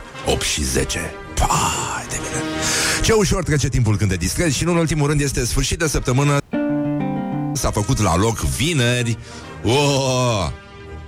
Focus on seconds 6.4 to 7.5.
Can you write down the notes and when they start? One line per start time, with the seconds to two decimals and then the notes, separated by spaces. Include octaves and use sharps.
6.53 A#3 D4
6.69 D3
6.85 D3
7.00 G3 C4
7.16 A#3
7.32 D3